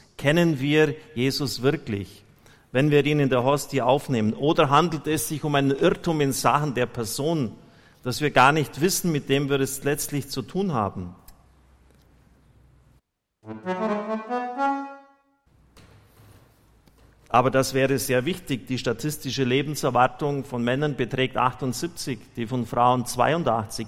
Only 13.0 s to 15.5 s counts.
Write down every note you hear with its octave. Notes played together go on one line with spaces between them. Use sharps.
A2
F#3
A3
G#3
A3
B3
C#4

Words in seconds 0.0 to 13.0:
Kennen wir Jesus wirklich, wenn wir ihn in der Hostie aufnehmen? Oder handelt es sich um einen Irrtum in Sachen der Person, dass wir gar nicht wissen, mit dem wir es letztlich zu tun haben?